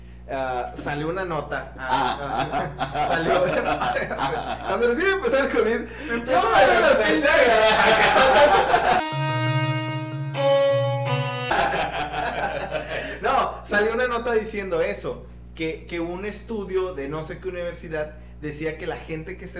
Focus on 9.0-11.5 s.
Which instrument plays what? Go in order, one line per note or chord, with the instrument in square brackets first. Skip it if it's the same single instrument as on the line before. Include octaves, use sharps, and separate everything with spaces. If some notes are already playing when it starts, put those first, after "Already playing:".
Already playing: [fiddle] D#4
[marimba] C#3
B2
C#3
C#3
C#3
C#3
[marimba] C#3 [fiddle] C#4
[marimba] B2
[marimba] C#3 [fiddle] B3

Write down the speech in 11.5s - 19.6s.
No, salió una nota diciendo eso. Que, que un estudio de no sé qué universidad decía que la gente que se